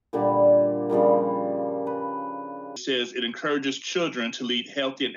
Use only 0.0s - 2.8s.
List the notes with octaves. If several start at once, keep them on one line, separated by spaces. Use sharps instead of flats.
A#2 D3 G3 A#3
C#3 F3 G3 A#3
B4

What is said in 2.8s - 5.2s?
says it encourages children to lead healthy and